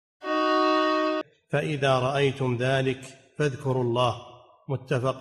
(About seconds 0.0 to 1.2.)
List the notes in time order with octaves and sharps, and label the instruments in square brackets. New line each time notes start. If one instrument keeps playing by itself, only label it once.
[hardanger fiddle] D#4 F#4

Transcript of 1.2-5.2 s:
فإذا رأيتم ذلك فاذكروا الله متفق